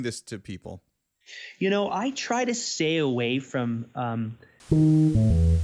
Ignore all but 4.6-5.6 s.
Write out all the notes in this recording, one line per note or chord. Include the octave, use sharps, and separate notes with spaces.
D#3
A2
E2